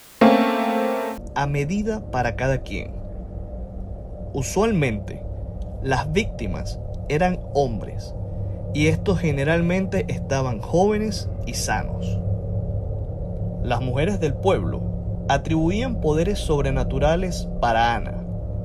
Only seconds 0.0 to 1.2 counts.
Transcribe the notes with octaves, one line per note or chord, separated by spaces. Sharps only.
A3 A#3 C4 C#4